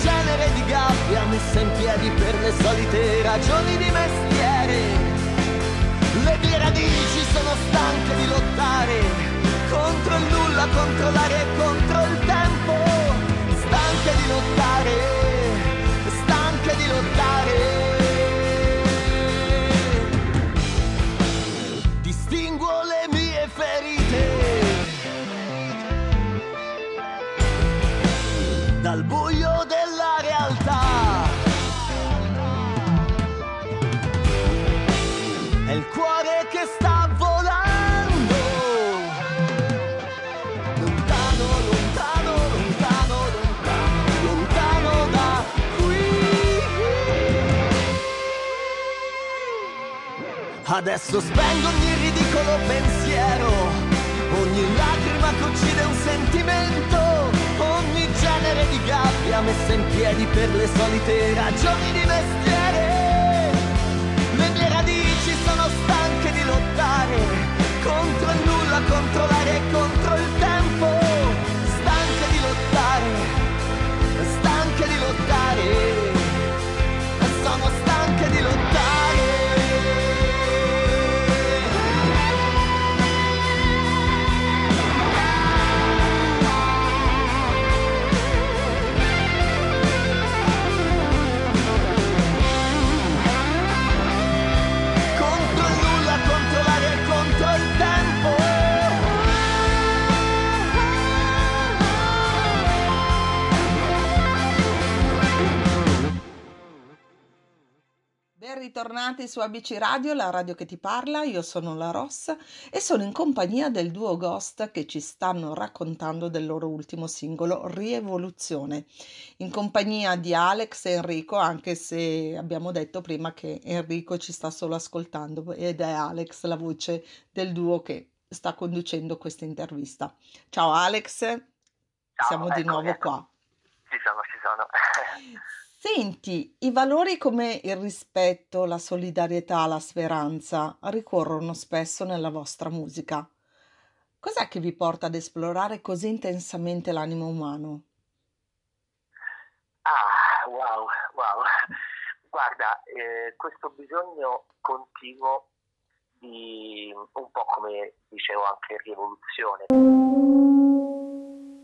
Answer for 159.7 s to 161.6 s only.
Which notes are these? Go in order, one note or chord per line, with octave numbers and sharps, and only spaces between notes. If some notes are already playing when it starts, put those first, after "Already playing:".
Already playing: C4
C#4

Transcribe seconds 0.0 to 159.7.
genere di gabbia messa in piedi per le solite ragioni di mestiere. Le mie radici sono stanche di lottare contro il nulla, contro l'aria e contro il tempo, stanche di lottare stanche di lottare. Adesso spendo ogni ridicolo pensiero, ogni lacrima che uccide un sentimento, ogni genere di gabbia messa in piedi per le solite ragioni di mestiere. Su ABC Radio, la radio che ti parla, io sono la Rossa e sono in compagnia del duo Ghost che ci stanno raccontando del loro ultimo singolo Rievoluzione, in compagnia di Alex e Enrico, anche se abbiamo detto prima che Enrico ci sta solo ascoltando ed è Alex la voce del duo che sta conducendo questa intervista. Ciao Alex, Ciao, siamo di nuovo ecco. qua. Ci sono, ci sono. Senti, i valori come il rispetto, la solidarietà, la speranza ricorrono spesso nella vostra musica. Cos'è che vi porta ad esplorare così intensamente l'animo umano? Ah, wow, wow. Guarda, eh, questo bisogno continuo di, un po' come dicevo anche rivoluzione